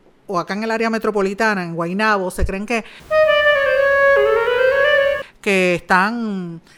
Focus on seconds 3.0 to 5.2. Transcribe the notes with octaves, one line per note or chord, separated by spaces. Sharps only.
D#5
D5
D5
C#5
C5
C#5
G#4
A4
A#4
B4
C5
C#5
D5
C#5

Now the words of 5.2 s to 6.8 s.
que están,